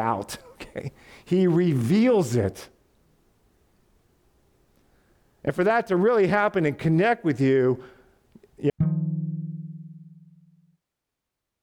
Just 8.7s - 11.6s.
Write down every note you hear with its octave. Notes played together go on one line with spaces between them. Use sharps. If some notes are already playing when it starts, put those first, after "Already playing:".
D#3 F3